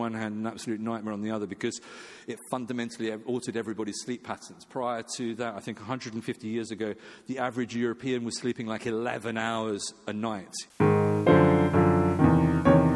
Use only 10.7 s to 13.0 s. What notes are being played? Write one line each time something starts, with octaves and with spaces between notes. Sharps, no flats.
G#2 D#3
F#2 D3 F3 C5
F#2 D3 F3
E2 C3 D#3
E2 C3 D#3 C#5